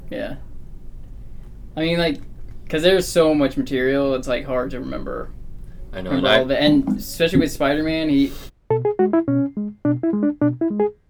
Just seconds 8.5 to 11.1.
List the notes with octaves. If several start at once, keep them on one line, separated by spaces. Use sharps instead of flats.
B2 A4
G#4
G#3 F#4
E4
B2 C#4
G#3
B2 D4
E4
G#3
D4
B2 D4
E4
G#3
G#4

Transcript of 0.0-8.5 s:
Yeah. I mean, like, because there's so much material, it's like hard to remember, I know. And I. And especially with Spider-Man, he